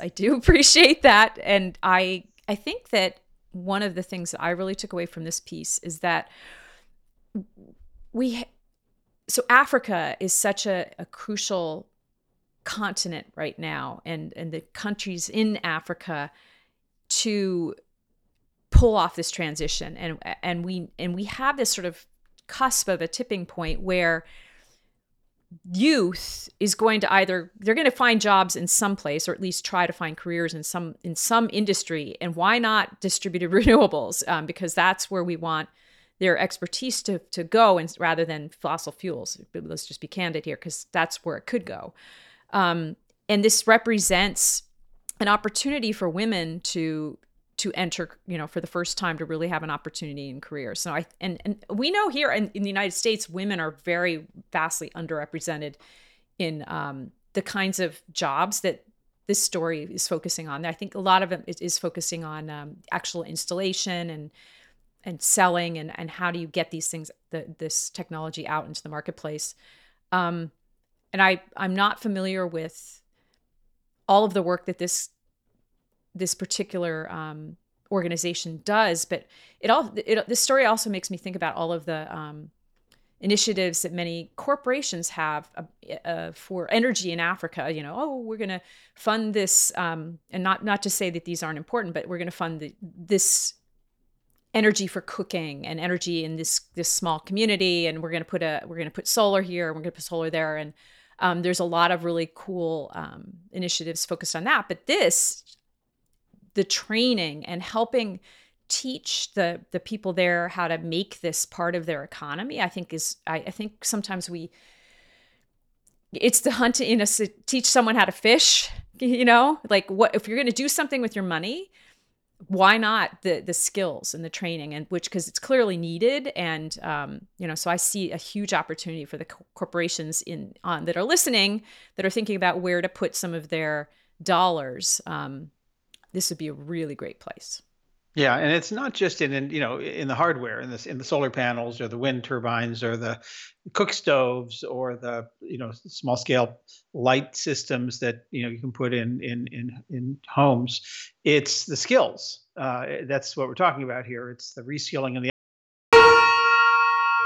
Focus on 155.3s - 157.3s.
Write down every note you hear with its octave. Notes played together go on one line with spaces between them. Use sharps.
A#4 C#6 F6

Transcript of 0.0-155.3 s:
I do appreciate that, and I I think that one of the things that I really took away from this piece is that we so Africa is such a, a crucial continent right now, and and the countries in Africa to pull off this transition, and and we and we have this sort of cusp of a tipping point where youth is going to either they're going to find jobs in some place or at least try to find careers in some in some industry and why not distributed renewables? Um, because that's where we want their expertise to, to go and rather than fossil fuels. Let's just be candid here because that's where it could go. Um, and this represents an opportunity for women to to enter, you know, for the first time to really have an opportunity in career. So I and and we know here in, in the United States, women are very vastly underrepresented in um, the kinds of jobs that this story is focusing on. I think a lot of it is focusing on um, actual installation and and selling and and how do you get these things the, this technology out into the marketplace. Um, and I I'm not familiar with all of the work that this this particular um, organization does. But it all it, this story also makes me think about all of the um, initiatives that many corporations have uh, uh, for energy in Africa. You know, oh, we're going to fund this, um, and not not to say that these aren't important, but we're going to fund the, this energy for cooking and energy in this this small community, and we're going to put a we're going to put solar here, and we're going to put solar there, and um, there's a lot of really cool um, initiatives focused on that. But this, the training and helping teach the the people there how to make this part of their economy i think is i, I think sometimes we it's the hunt in to teach someone how to fish you know? Like what if you're going to do something with your money why not the the skills and the training and which because it's clearly needed and um, you know so i see a huge opportunity for the co- corporations in on that are listening that are thinking about where to put some of their dollars um, this would be a really great place yeah, and it's not just in, in you know in the hardware in this in the solar panels or the wind turbines or the cook stoves or the you know small scale light systems that you know you can put in in in in homes. It's the skills. Uh, that's what we're talking about here. It's the reskilling and the